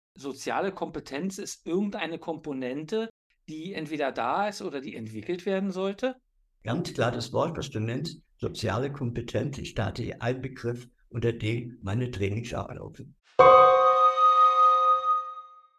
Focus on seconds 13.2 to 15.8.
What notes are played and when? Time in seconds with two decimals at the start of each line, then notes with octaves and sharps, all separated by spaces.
13.39 C5 F#5 C#6 D#6